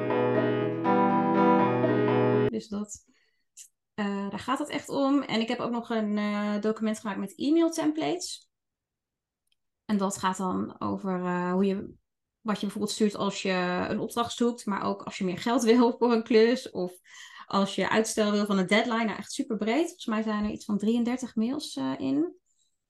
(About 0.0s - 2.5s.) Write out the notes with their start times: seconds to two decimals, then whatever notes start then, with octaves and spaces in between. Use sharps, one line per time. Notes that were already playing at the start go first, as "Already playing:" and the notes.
Already playing: B2 G#3 D#4
0.10 B2
0.35 G#3 D#4
0.59 E3
0.84 G3 B3
1.09 E3
1.34 G3 B3
1.59 B2
1.83 D#4
1.88 G#3
2.08 B2
2.34 G#3